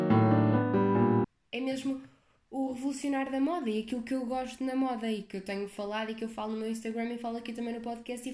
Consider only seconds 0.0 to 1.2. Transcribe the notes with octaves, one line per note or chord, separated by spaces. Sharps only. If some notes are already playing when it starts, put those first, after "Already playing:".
Already playing: D#3 F#3 A#3
A2
D4
B3
G3
A#2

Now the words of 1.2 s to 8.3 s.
é mesmo o revolucionário da moda e aquilo que eu gosto na moda e que eu tenho falado e que eu falo no meu Instagram e falo aqui também no podcast e